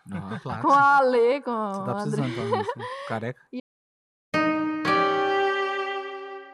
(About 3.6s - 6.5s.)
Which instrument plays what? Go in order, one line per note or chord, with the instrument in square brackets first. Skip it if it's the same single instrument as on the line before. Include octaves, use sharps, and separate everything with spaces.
[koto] D#4
[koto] C#4 D5 [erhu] G4